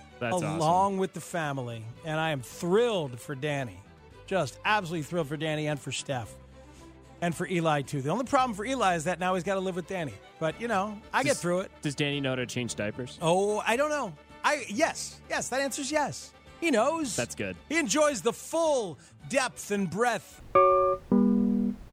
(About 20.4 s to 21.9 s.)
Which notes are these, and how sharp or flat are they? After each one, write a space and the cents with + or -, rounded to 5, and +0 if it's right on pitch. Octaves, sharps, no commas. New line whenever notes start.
F#4 +15 C#5 +0 D6 +30
G3 +30 B3 -40